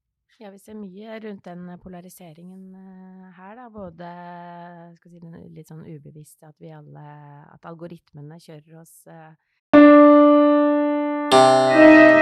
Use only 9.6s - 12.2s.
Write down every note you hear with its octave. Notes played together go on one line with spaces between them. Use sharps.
D4
C3
D#4 D#5 E5